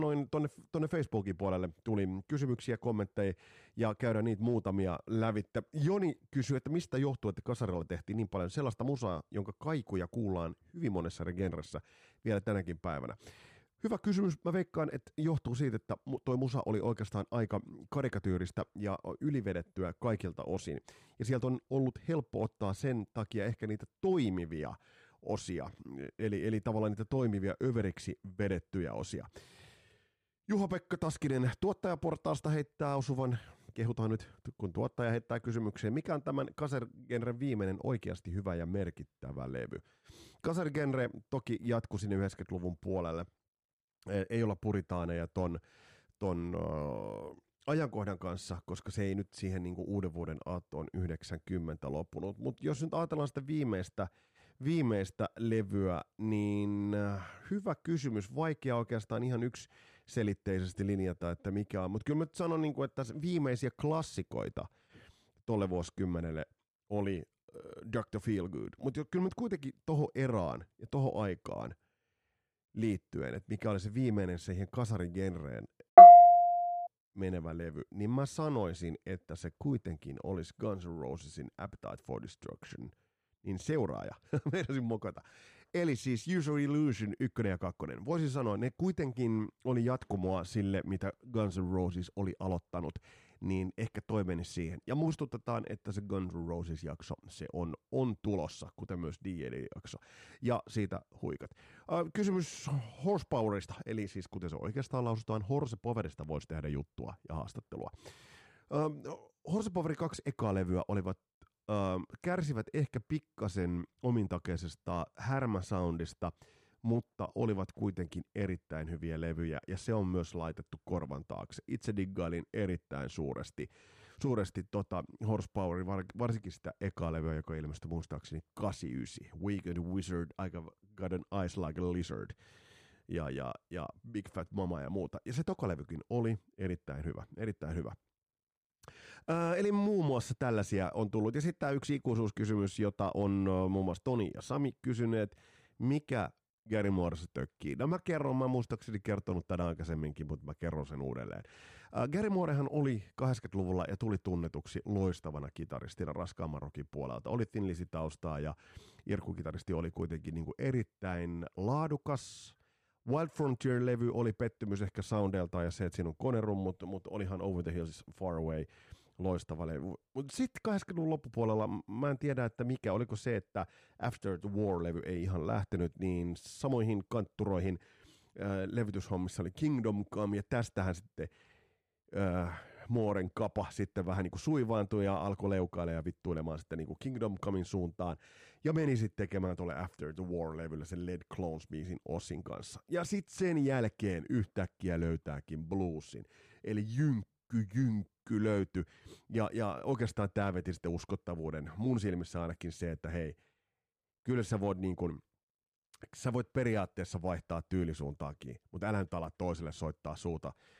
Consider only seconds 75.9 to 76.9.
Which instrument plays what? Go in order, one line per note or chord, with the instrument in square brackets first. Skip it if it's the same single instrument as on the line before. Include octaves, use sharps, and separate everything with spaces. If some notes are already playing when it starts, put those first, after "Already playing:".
[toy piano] F5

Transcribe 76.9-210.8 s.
menevä levy, niin mä sanoisin, että se kuitenkin olisi Guns N' Rosesin Appetite for Destruction, niin seuraaja, meinasin mokata. Eli siis User Illusion 1 ja 2. Voisin sanoa, ne kuitenkin oli jatkumoa sille, mitä Guns N' Roses oli aloittanut niin ehkä toi meni siihen. Ja muistutetaan, että se Guns N' Roses jakso, se on, on tulossa, kuten myös D&D-jakso. Ja siitä huikat. Äh, kysymys horsepowerista, eli siis kuten se oikeastaan lausutaan, horsepowerista voisi tehdä juttua ja haastattelua. Äh, Horsepower 2 ekaa levyä olivat äh, kärsivät ehkä pikkasen omintakeisesta härmäsoundista, mutta olivat kuitenkin erittäin hyviä levyjä ja se on myös laitettu korvan taakse. Itse diggailin erittäin suuresti, suuresti tota Horsepoweri, varsinkin sitä ekaa levyä, joka ilmestyi muistaakseni 89. Wicked Wizard, I got an eyes like a lizard ja, ja, ja Big Fat Mama ja muuta. Ja se tokalevykin oli erittäin hyvä, erittäin hyvä. Äh, eli muun muassa tällaisia on tullut. Ja sitten tämä yksi ikuisuuskysymys, jota on muun muassa Toni ja Sami kysyneet. Mikä Gary Morris tökkii. No mä kerron, mä muistaakseni kertonut tänä aikaisemminkin, mutta mä kerron sen uudelleen. Uh, Gary Moorehan oli 80-luvulla ja tuli tunnetuksi loistavana kitaristina raskaamman rokin puolelta. Oli Thin taustaa ja Irkku-kitaristi oli kuitenkin niin kuin erittäin laadukas. Wild Frontier-levy oli pettymys ehkä soundelta ja se, että siinä on konerummut, mutta olihan Over the Hills Far Away– loistava levy. Mutta sitten 80-luvun loppupuolella, mä en tiedä, että mikä, oliko se, että After the War-levy ei ihan lähtenyt, niin samoihin kantturoihin äh, levytyshommissa oli Kingdom Come, ja tästähän sitten äh, Mooren kapa sitten vähän niin kuin suivaantui ja alkoi leukailla ja vittuilemaan sitten niin kuin Kingdom Comein suuntaan. Ja meni sitten tekemään tuolle After the War-levylle sen Led Clones-biisin Ossin kanssa. Ja sitten sen jälkeen yhtäkkiä löytääkin bluesin. Eli jynkky, jynkky kyky löytyi. Ja, ja oikeastaan tämä veti sitten uskottavuuden. Mun silmissä ainakin se, että hei, kyllä sä voit niin kuin, sä voit periaatteessa vaihtaa tyylisuuntaakin, mutta älä nyt ala toiselle soittaa suuta